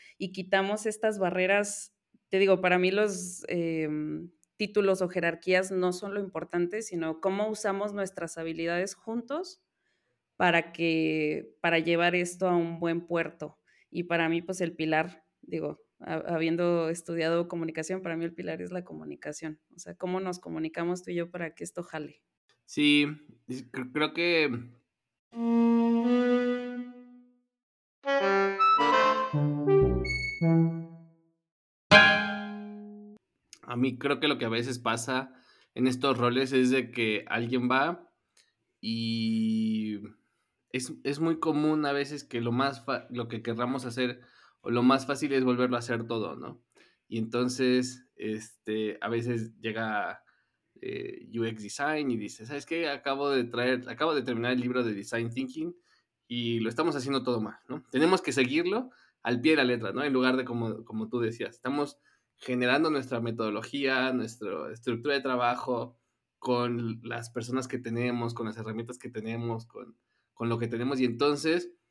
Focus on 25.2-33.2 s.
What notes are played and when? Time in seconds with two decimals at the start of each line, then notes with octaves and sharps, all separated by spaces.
25.37 A#3
26.06 B3
28.06 C#4
28.20 G3
28.60 E6
28.79 D3 A#3 B5
28.92 A3 C5
29.33 D3
29.66 G4
29.81 B1
30.04 C#7
30.41 E3
31.91 G#3 F5 G5 G#5